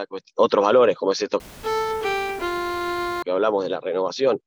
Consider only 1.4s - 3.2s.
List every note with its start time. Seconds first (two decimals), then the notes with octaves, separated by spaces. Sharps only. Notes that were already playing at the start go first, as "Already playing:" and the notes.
1.64 A4
2.03 G4
2.40 F4